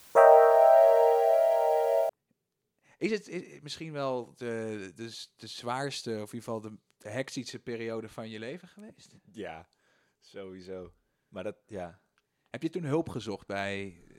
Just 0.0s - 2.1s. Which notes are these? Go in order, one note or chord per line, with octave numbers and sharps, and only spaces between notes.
A#4 C#5 D#5 E5 G5 A#5